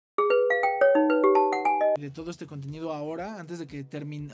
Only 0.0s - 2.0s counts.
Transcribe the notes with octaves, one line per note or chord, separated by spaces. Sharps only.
G#4
B4
F5
G5
C#5
D#4
B4
G4
A5
F#5
G#5
D#5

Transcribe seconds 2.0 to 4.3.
de todo este contenido ahora, antes de que termine,